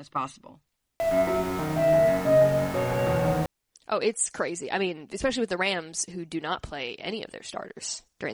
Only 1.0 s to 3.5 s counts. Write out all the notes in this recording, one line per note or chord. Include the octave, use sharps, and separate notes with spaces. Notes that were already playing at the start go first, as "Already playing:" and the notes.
Already playing: E5
F#2
F#3
F#2
D#3
D#3 E5
F#1
F#2
C#3 D#5
F#1
F#2
B2 C#5
F#1
E2
D#3